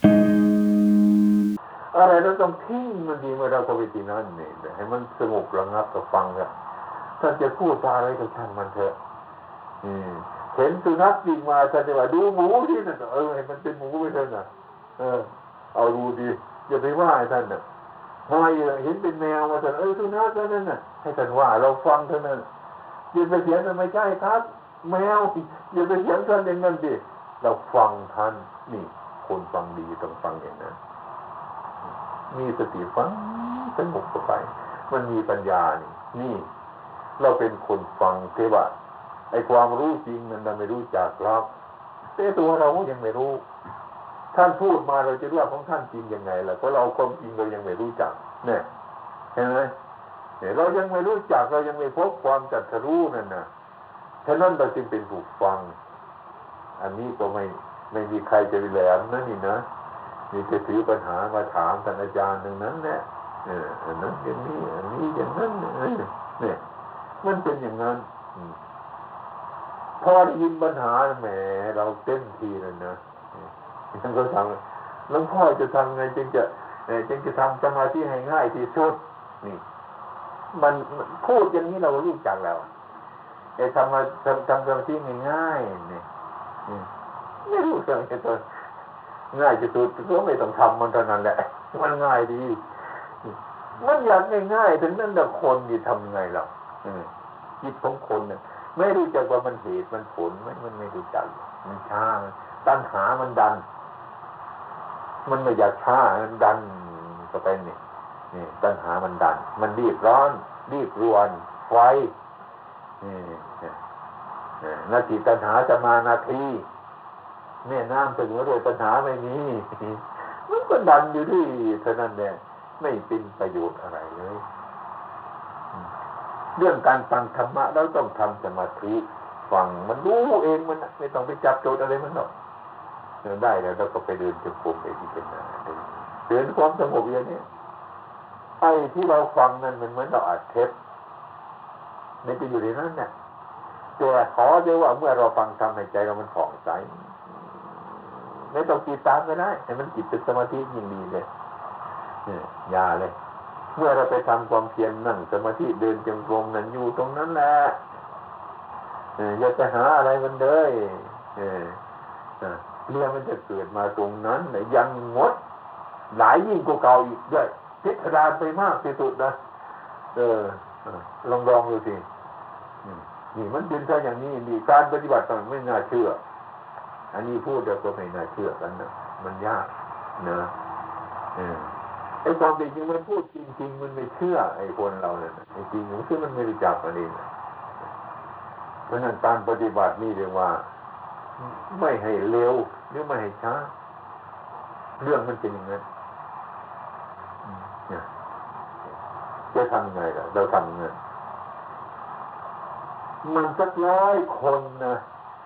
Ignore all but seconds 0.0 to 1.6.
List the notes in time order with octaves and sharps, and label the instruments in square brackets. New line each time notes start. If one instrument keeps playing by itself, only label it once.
[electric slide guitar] G#3 D#4 D#5